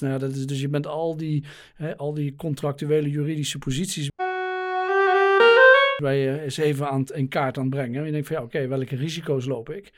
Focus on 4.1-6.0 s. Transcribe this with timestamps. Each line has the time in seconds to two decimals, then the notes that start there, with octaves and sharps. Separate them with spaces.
4.19 F#4
4.89 G4
5.07 F#4
5.14 G4
5.40 A#4
5.57 C5
5.74 C#5